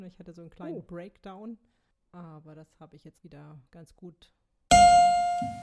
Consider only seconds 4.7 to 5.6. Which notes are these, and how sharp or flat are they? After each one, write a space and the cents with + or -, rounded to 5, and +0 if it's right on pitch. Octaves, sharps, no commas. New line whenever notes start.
F5 +15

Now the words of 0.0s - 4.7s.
Ich hatte so einen kleinen Oh. Breakdown. Aber das habe ich jetzt wieder ganz gut